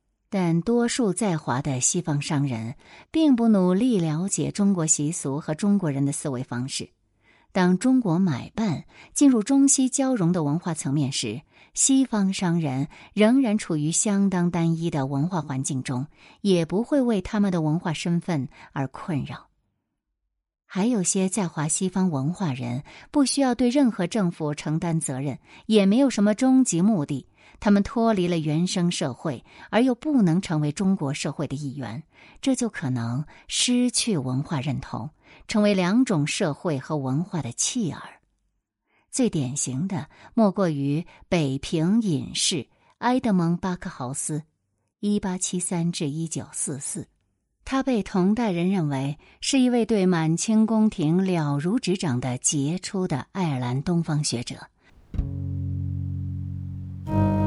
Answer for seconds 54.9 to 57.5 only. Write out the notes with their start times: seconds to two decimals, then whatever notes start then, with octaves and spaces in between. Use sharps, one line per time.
55.14 F#2 C#3
57.08 G1 D#4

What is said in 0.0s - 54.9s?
但多数在华的西方商人并不努力了解中国习俗和中国人的思维方式。当中国买办进入中西交融的文化层面时，西方商人仍然处于相当单一的文化环境中，也不会为他们的文化身份而困扰。还有些在华西方文化人不需要对任何政府承担责任，也没有什么终极目的。他们脱离了原生社会，而又不能成为中国社会的一员，这就可能失去文化认同，成为两种社会和文化的弃儿。最典型的莫过于北平隐士埃德蒙·巴克豪斯，一八七三至一九四四。他被同代人认为是一位对满清宫廷了如指掌的杰出的爱尔兰东方学者，